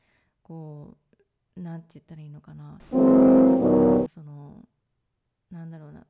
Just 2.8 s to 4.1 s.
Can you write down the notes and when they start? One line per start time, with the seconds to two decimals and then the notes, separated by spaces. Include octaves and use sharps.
2.94 E3 F#3 G#3 A#3 C4
3.59 D#2 A#2 D3 D#3 F#3 B3